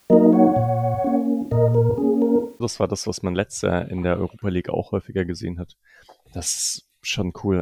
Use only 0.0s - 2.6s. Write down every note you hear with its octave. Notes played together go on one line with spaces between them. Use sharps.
F#3 A#3 D#4 A#4 D#5
C#5 F#5
A#2
A#3 C#4
A#2 A#4 D#5
A#4
A#3 C#4 G#4
A#4